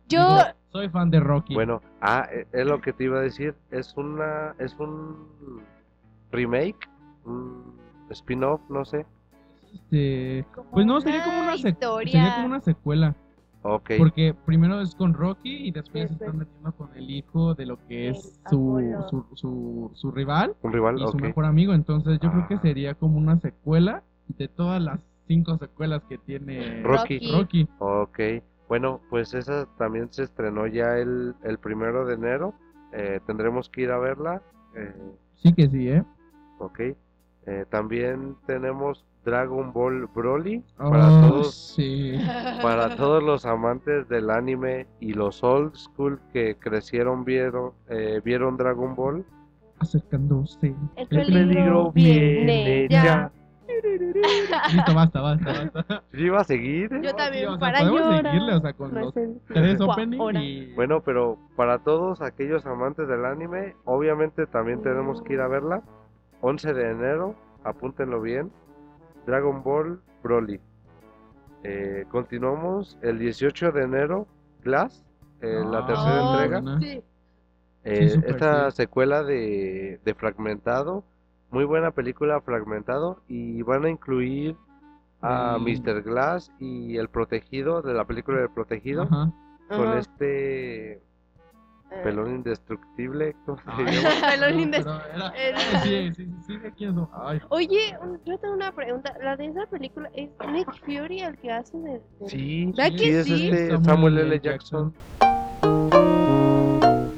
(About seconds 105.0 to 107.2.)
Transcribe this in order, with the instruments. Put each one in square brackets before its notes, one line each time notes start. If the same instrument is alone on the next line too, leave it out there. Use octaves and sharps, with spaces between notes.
[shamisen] A#3 G5
[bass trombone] D#3 [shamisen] G#4
[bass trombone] F3 [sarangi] D#4 [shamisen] F4 C#5 D5
[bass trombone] C#3
[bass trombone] B2 [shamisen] A4 F5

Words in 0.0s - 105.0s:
Yo- Digo, soy fan de Rocky. Bueno, ah, e- es lo que te iba a decir. Es una, es un remake, un spin-off, no sé. Este, como pues no, sería como una, sec- historia. sería como una secuela. Ok, Porque primero es con Rocky y después están metiendo con el hijo de lo que es su, su, su, su rival un rival, y su mejor amigo. Entonces yo creo que Ah. sería como una secuela de todas las cinco secuelas que tiene Rocky. Rocky. Ok, bueno, pues esa también se estrenó ya el, el primero de enero. Eh, tendremos que ir a verla. eh, Sí que sí, ¿eh? ok. Eh, también tenemos Dragon Ball Broly para Oh, todos. sí. Para todos los amantes del anime y los old school que crecieron vieron eh, vieron Dragon Ball, Acercándose. El el peligro viene ya. Listo, basta, basta, basta. Yo iba a seguir. Yo también, Sí, o sea, para podemos llorar. seguirle, o sea, con No los sé. tres Gua- openings ahora. y... Bueno, pero para todos aquellos amantes del anime, obviamente también tenemos que ir a verla. 11 de enero, apúntenlo bien. Dragon Ball Broly. Eh, continuamos el 18 de enero, Glass, eh, la tercera entrega. Sí. Eh, esta sí. secuela de, de Fragmentado, muy buena película Fragmentado, y van a incluir a. Mr. Glass y el protegido de la película del protegido Ajá. con Ajá. este pelón indestructible. ¿cómo se Ay, llama? Pelón no, indes- pero era- el- Sí, sí, sí, sí, Oye, yo tengo una pregunta. La de esa película es Nick Fury el que hace de. de- Sí, ¿Verdad sí, que es sí? este Samuel L. Jackson.